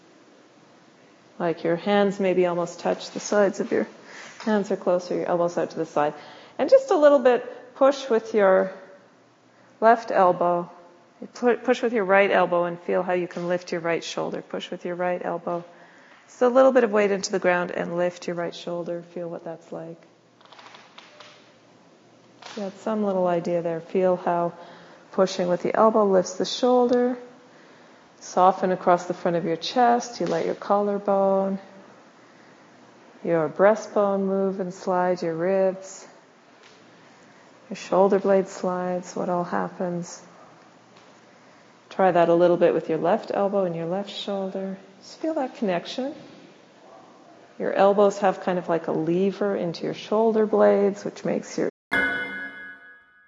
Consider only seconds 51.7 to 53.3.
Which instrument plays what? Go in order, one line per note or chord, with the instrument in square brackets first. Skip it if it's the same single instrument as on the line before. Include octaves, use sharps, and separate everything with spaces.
[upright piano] F#6 G#6 C7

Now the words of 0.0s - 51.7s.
Like your hands maybe almost touch the sides of your Hands are closer, your elbows out to the side. And just a little bit push with your left elbow. Push with your right elbow and feel how you can lift your right shoulder. Push with your right elbow. Just a little bit of weight into the ground and lift your right shoulder. Feel what that's like. You had some little idea there. Feel how pushing with the elbow lifts the shoulder. Soften across the front of your chest. You let your collarbone your breastbone move and slide, your ribs, your shoulder blade slides, what all happens. Try that a little bit with your left elbow and your left shoulder. Just feel that connection. Your elbows have kind of like a lever into your shoulder blades, which makes your